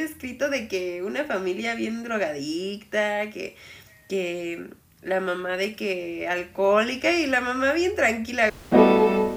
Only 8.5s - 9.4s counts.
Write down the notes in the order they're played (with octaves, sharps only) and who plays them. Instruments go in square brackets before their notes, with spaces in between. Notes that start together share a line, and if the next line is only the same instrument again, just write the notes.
[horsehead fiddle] G3 A4 [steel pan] A3 B3 E4 [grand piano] F#4 D#5